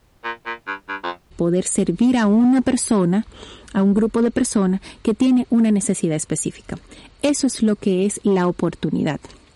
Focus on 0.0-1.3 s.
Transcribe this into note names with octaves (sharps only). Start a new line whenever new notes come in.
A#2
A#2
G2
G2
F2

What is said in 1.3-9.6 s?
poder servir a una persona a un grupo de personas que tiene una necesidad específica. Eso es lo que es la oportunidad.